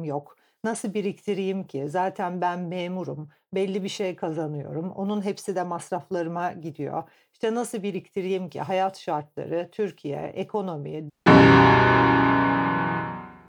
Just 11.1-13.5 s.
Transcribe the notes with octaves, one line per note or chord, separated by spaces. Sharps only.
C#2 F#2 B2 E3 G3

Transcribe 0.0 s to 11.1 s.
yok. Nasıl biriktireyim ki? Zaten ben memurum. Belli bir şey kazanıyorum. Onun hepsi de masraflarıma gidiyor. İşte nasıl biriktireyim ki? Hayat şartları, Türkiye, ekonomi,